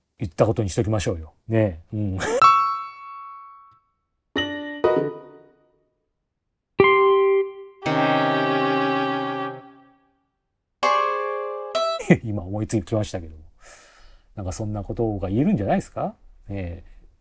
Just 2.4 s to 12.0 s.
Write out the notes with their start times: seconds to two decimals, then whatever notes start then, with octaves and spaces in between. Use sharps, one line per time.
2.42 C#6 E6
4.36 D4 A#6 F#7
4.84 F#4 A#4 B4 D#5
4.96 D3
6.80 G4 C6
7.86 C3 D#3 C#4 G4
10.83 G#4 C5 D5 C#6
11.75 E5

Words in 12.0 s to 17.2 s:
今思いついてきましたけども。なんかそんなことが言えるんじゃないですか？ね